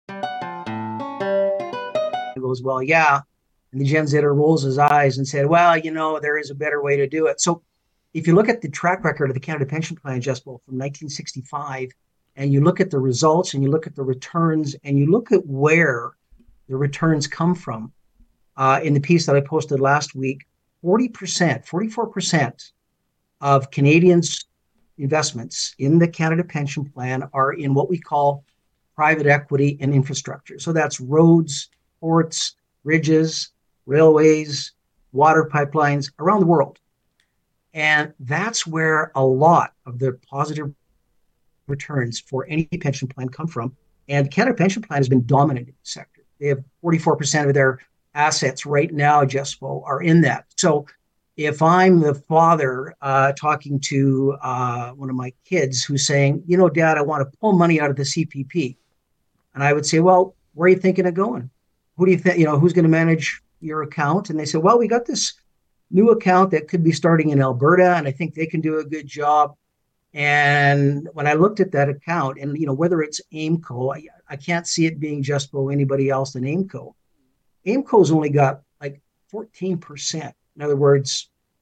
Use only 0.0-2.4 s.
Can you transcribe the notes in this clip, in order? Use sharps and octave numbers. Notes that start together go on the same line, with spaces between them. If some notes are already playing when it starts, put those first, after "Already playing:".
G3
F#5
F3
A2
C#4
G3
F4
B4
D#5
F#5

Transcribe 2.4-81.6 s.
of goes, "Well, yeah." And the Gen Zer rolls his eyes and said, "Well, you know, there is a better way to do it." So, if you look at the track record of the Canada Pension Plan adjustable from 1965, and you look at the results and you look at the returns and you look at where the returns come from. Uh, in the piece that I posted last week, 40%, 44% of Canadians' investments in the Canada Pension Plan are in what we call private equity and infrastructure. So that's roads, ports, bridges, railways, water pipelines around the world. And that's where a lot of the positive returns for any pension plan come from. And Canada Pension Plan has been dominant in the sector. They have 44% of their assets right now, Jespo, are in that. So if I'm the father uh, talking to uh, one of my kids who's saying, you know, dad, I want to pull money out of the CPP. And I would say, well, where are you thinking of going? Who do you think, you know, who's going to manage your account? And they say, well, we got this new account that could be starting in Alberta, and I think they can do a good job. And when I looked at that account, and you know whether it's AIMCo, I, I can't see it being just below anybody else than AIMCo. AIMCo's only got like 14%. In other words,